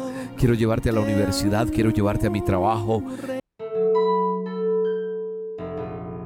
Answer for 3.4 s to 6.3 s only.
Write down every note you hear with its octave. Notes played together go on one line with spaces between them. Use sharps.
A3
F#3
B5
A4
G6
F1
A#1